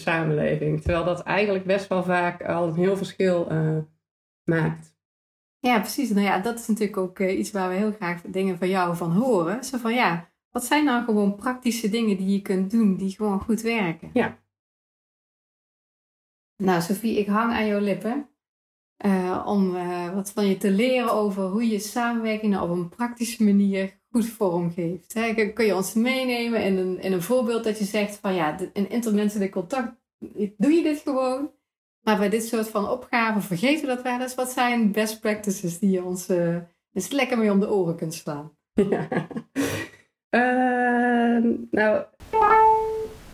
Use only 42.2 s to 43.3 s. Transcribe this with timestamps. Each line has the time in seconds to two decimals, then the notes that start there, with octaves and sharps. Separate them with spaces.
42.33 A4
42.42 G#4
42.50 A4